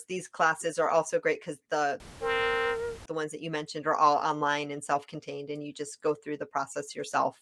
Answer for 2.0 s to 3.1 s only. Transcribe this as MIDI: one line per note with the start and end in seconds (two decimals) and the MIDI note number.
2.21 2.71 60
2.21 2.92 70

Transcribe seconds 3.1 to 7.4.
the ones that you mentioned are all online and self contained, and you just go through the process yourself.